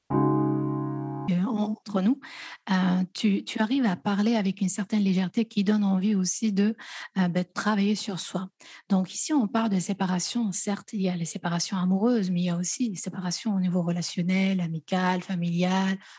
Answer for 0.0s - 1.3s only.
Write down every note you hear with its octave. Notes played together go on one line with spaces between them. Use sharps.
C#3 G#3 D#4 F#4